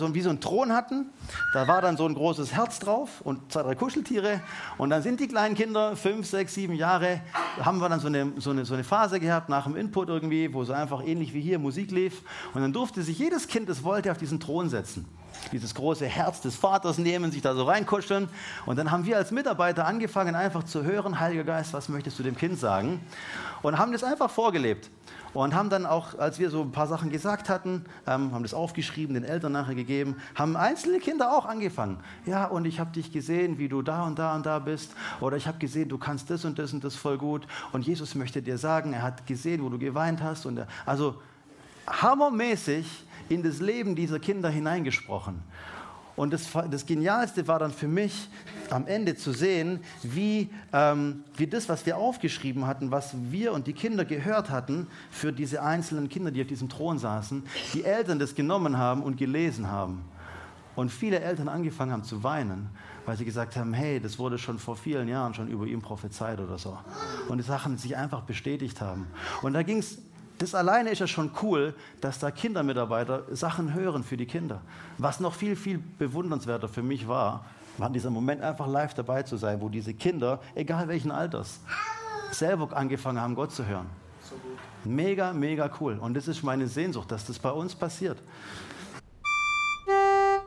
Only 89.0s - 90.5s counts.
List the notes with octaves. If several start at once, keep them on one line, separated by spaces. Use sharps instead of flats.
D6
G4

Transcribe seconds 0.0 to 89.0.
so wie so einen Thron hatten. Da war dann so ein großes Herz drauf und zwei, drei Kuscheltiere. Und dann sind die kleinen Kinder, fünf, sechs, sieben Jahre, haben wir dann so eine, so eine, so eine Phase gehabt nach dem Input irgendwie, wo so einfach ähnlich wie hier Musik lief. Und dann durfte sich jedes Kind, das wollte, auf diesen Thron setzen dieses große Herz des Vaters nehmen, sich da so reinkuscheln. Und dann haben wir als Mitarbeiter angefangen, einfach zu hören, Heiliger Geist, was möchtest du dem Kind sagen? Und haben das einfach vorgelebt. Und haben dann auch, als wir so ein paar Sachen gesagt hatten, ähm, haben das aufgeschrieben, den Eltern nachher gegeben, haben einzelne Kinder auch angefangen. Ja, und ich habe dich gesehen, wie du da und da und da bist. Oder ich habe gesehen, du kannst das und das und das voll gut. Und Jesus möchte dir sagen, er hat gesehen, wo du geweint hast. Und er, also hammermäßig in das Leben dieser Kinder hineingesprochen. Und das, das Genialste war dann für mich am Ende zu sehen, wie, ähm, wie das, was wir aufgeschrieben hatten, was wir und die Kinder gehört hatten, für diese einzelnen Kinder, die auf diesem Thron saßen, die Eltern das genommen haben und gelesen haben. Und viele Eltern angefangen haben zu weinen, weil sie gesagt haben, hey, das wurde schon vor vielen Jahren schon über ihn prophezeit oder so. Und die Sachen sich einfach bestätigt haben. Und da ging es das alleine ist ja schon cool, dass da Kindermitarbeiter Sachen hören für die Kinder. Was noch viel, viel bewundernswerter für mich war, war dieser Moment einfach live dabei zu sein, wo diese Kinder, egal welchen Alters, selber angefangen haben, Gott zu hören. Mega, mega cool. Und das ist meine Sehnsucht, dass das bei uns passiert.